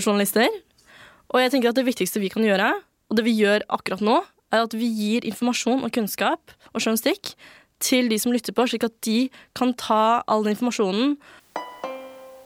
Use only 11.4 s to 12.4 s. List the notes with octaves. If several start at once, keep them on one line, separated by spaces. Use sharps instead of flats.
B5
C4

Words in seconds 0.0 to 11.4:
journalister. Og jeg tenker at det viktigste vi kan gjøre, og det vi gjør akkurat nå, er at vi gir informasjon og kunnskap og journalistikk til de som lytter på, slik at de kan ta all den informasjonen